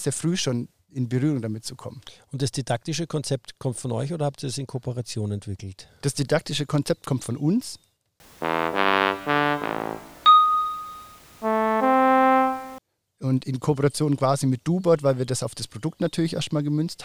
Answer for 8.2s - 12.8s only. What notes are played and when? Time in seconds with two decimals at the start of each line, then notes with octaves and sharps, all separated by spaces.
8.41 E2
8.73 G2
9.27 D3
9.61 A1
10.26 D#6
11.44 A3
11.82 C4